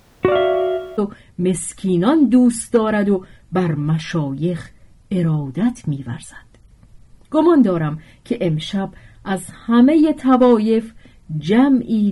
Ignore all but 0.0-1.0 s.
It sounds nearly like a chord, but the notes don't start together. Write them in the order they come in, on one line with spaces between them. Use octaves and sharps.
F#4 D5 F5 E5